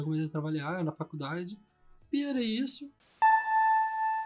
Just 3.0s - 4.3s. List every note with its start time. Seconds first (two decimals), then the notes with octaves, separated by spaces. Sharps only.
3.22 A5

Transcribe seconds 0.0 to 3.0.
comecei a trabalhar na faculdade. E era isso.